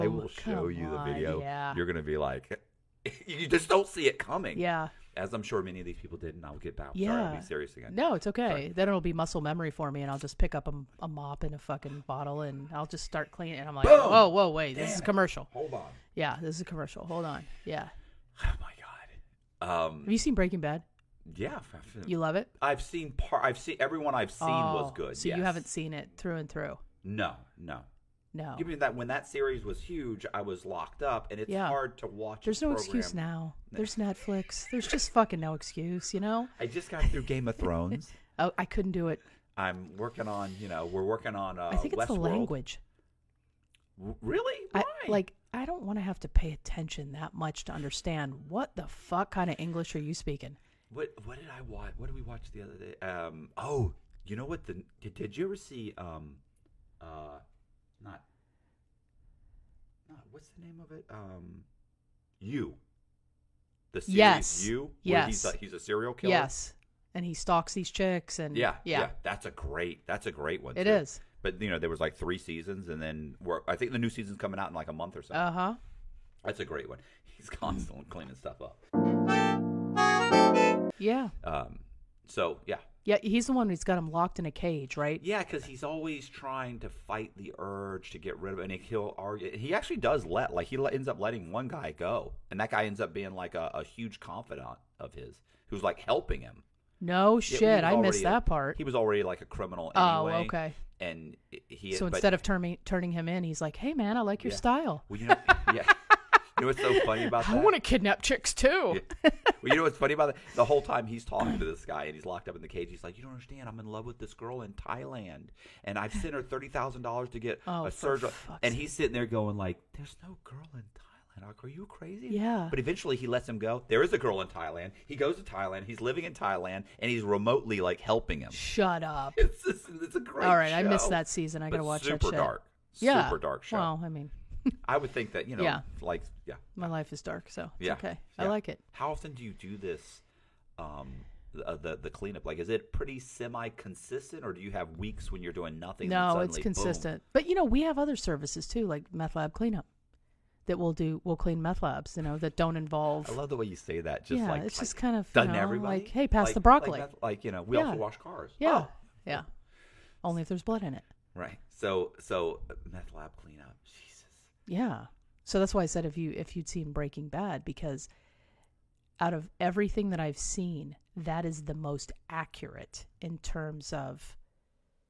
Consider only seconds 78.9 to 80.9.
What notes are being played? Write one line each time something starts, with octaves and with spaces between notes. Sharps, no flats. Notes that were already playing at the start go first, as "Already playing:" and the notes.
A2 F3 A#3 D4
G4 A4
F#4 G#4
A#4
F#3 A3 C4 D#4 G4 A4
A4 B4